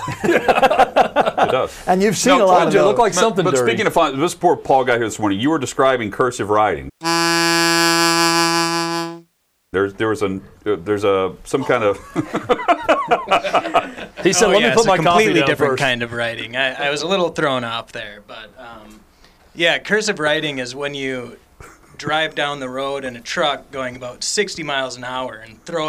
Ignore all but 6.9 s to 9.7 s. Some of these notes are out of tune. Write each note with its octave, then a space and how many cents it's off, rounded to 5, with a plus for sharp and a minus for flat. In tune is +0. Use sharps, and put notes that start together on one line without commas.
E3 +30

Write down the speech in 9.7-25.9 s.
There's there was an uh, there's a some kind of he said, oh, "Let yeah, me put it's my a completely different first. kind of writing. I, I was a little thrown off there, but um, yeah, cursive writing is when you drive down the road in a truck going about 60 miles an hour and throw